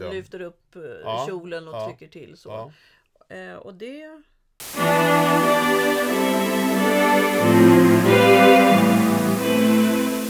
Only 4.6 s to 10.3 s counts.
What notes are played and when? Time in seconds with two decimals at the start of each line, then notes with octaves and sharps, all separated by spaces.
4.76 E3 B3 D4
5.42 B3 D4 G4 D5
6.08 G3 C4 E4 A4 E5
6.74 G3 B3 D4 A4 D5
7.39 A2 F3 C4
8.05 G3 C4 G4 B4 F5
8.71 A2 E3 G3 B3
9.38 A3 C4 E4 B4